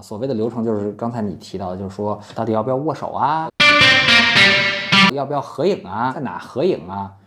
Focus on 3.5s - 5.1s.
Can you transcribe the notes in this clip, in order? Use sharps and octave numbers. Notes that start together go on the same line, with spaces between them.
D4
C4
A#3
G3
G3